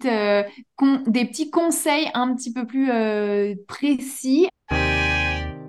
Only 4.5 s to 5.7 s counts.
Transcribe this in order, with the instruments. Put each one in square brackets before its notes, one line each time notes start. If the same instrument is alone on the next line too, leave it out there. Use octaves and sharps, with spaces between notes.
[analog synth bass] D#2 [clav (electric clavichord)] C3 D#3 [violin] G4 D5 [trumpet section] C5 G#5